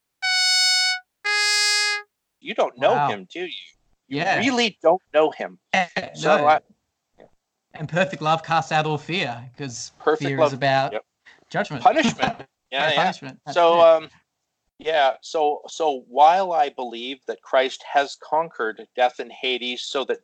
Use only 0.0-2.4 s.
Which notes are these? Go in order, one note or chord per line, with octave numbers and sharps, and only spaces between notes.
F#5
G#4